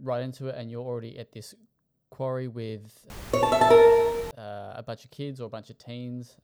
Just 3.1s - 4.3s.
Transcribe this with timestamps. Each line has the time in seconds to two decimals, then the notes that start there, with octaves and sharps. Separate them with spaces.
3.33 C#5
3.43 A5
3.52 E5
3.61 A5
3.70 A#4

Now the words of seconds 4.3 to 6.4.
uh, a bunch of kids or a bunch of teens.